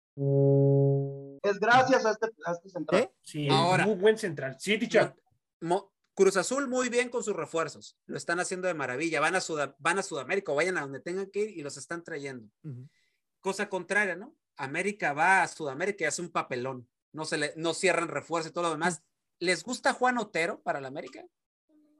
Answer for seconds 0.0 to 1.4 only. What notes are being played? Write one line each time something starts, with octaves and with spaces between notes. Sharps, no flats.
C#3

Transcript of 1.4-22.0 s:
Es gracias a este, a este central. ¿Eh? Sí, Ahora. muy buen central. Sí, Ticha. Mo- Cruz Azul muy bien con sus refuerzos, lo están haciendo de maravilla, van a, Suda- van a Sudamérica o vayan a donde tengan que ir y los están trayendo. Cosa contraria, ¿no? América va a Sudamérica y hace un papelón, no, se le, no cierran refuerzos y todo lo demás. ¿Les gusta Juan Otero para la América?